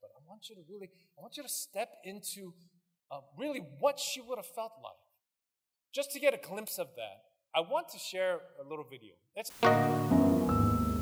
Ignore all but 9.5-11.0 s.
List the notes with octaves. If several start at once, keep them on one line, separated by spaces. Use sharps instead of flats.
A2 D3 A#3 F#4 D#5
F#2 E3 F3 G3 B3
G#1 D#2 G#2 E6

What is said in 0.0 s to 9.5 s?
but I want you to really, I want you to step into uh, really what she would have felt like. Just to get a glimpse of that, I want to share a little video. It's